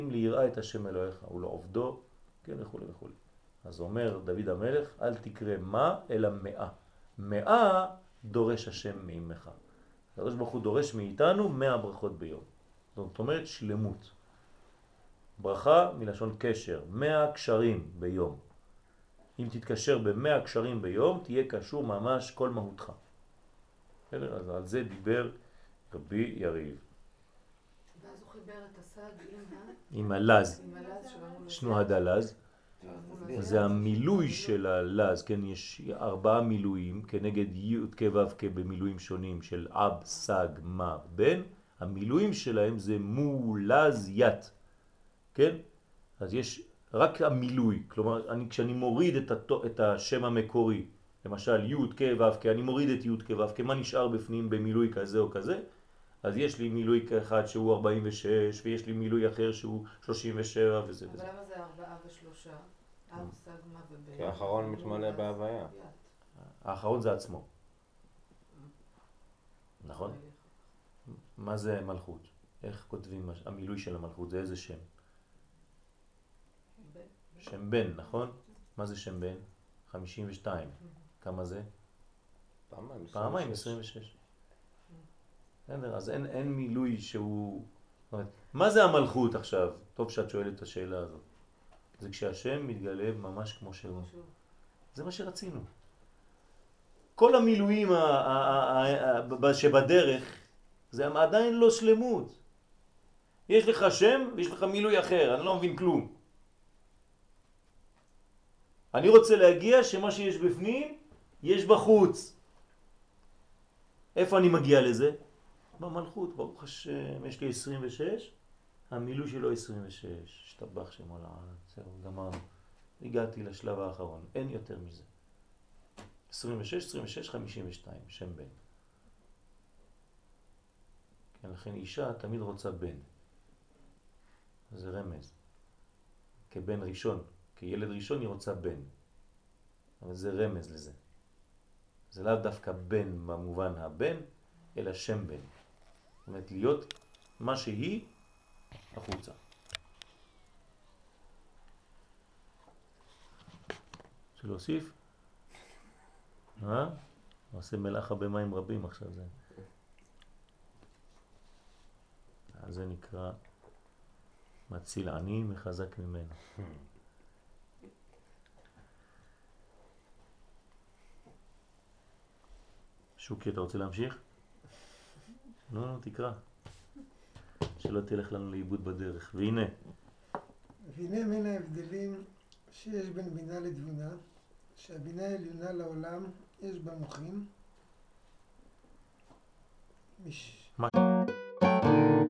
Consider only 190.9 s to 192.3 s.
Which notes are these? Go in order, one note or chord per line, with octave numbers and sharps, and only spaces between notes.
F#3 A#3
B4
F#3 A3 C#5 G5
A#2 D3 D#3